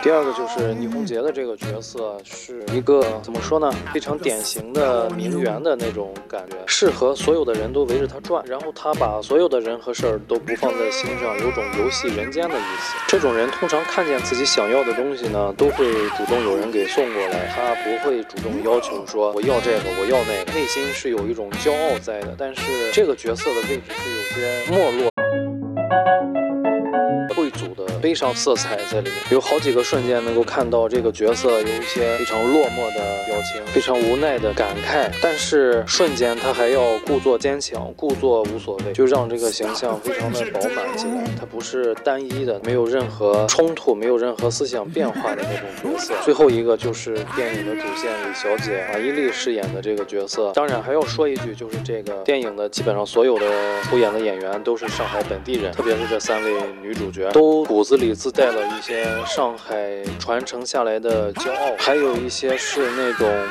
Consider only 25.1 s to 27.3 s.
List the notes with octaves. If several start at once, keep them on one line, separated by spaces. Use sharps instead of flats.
A2 C#5
C#4
C#4
A2
F#3 E5
F#3 C#5 F#5
F#3 C#5 F#5
C#4
C#4 E5
C#4
A3 E5 A5
A3
A5
B3 C#5 F#5
C#3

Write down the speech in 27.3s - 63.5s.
贵族的悲伤色彩在里面，有好几个瞬间能够看到这个角色有一些非常落寞的表情，非常无奈的感慨。但是瞬间他还要故作坚强，故作无所谓，就让这个形象非常的饱满起来。他不是单一的，没有任何冲突，没有任何思想变化的那种角色。最后一个就是电影的主线李小姐马伊琍饰演的这个角色。当然还要说一句，就是这个电影的基本上所有的出演的演员都是上海本地人，特别是这三位女主角。都骨子里自带了一些上海传承下来的骄傲，还有一些是那种